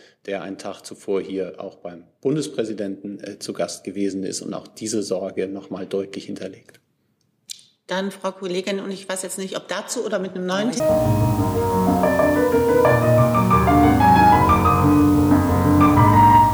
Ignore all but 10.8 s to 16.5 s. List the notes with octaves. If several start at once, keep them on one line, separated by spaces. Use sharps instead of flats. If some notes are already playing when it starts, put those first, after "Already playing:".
Already playing: D#3 D#5
A#1
G#2
G#2
F#2
A#3
F#3
F2 F5
F2 D5
D3 D5
A#3 B4
F2 A#4
D#3 B4
A#2 D5
A#2 D#5
A#2 D6
F#3 D6
D#2 D6
D3 F5
G#1 F#5
F#3 G#5
D#3 G#5
F#1 B5
F#1 D6
F#1 D#6
D3
F#1
F#1
F2
F#1
D3
A#1 D6
G#2 B5
A#1 A#5
A#5